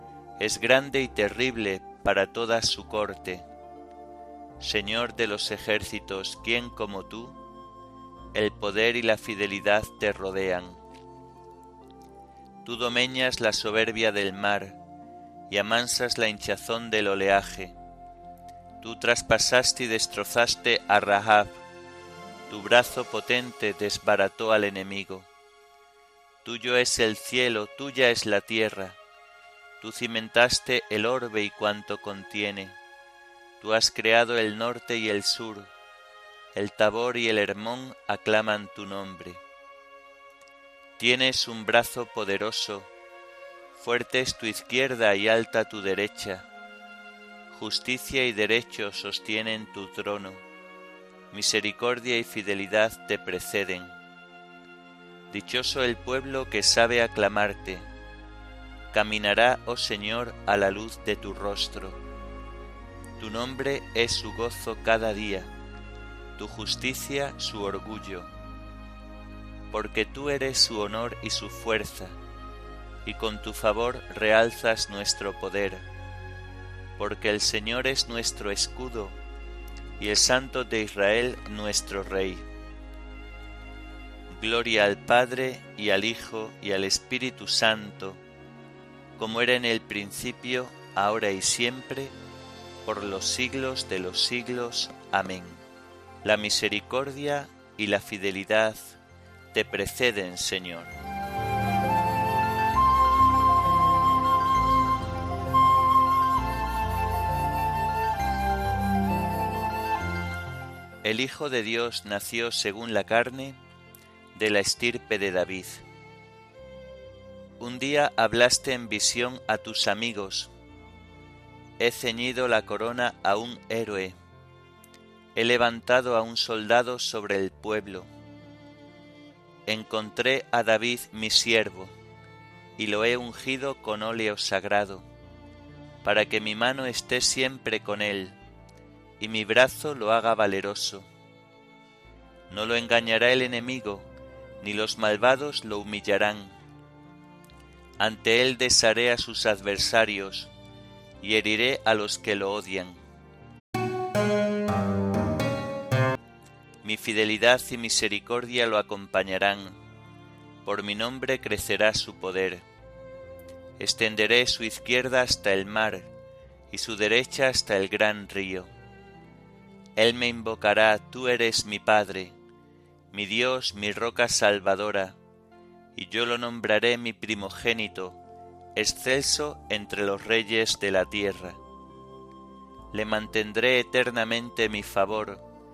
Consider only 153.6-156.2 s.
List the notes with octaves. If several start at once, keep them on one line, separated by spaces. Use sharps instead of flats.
F#4
G#3
G2
D#2
C#4
C3